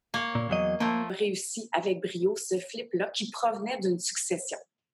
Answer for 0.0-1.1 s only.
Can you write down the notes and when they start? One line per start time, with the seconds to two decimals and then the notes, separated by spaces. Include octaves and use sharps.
0.14 A#3 C#5
0.35 A#2
0.49 E2 F#3 D#5
0.80 F3 A3 A#3